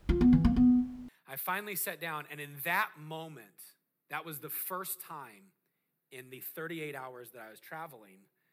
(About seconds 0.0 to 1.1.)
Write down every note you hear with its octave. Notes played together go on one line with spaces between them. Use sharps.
F4
B3
E3
A#3
B3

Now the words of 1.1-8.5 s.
I finally sat down and in that moment, that was the first time in the 38 hours that I was traveling,